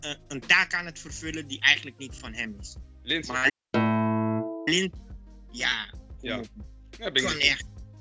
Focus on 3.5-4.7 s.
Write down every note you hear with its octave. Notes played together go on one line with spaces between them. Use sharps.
A2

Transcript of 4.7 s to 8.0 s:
Lint, ja, Ja. Ja, ben kan echt.